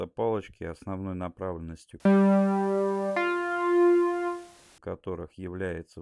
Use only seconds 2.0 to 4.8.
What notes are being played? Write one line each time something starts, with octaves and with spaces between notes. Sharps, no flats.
G3
F4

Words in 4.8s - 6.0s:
которых является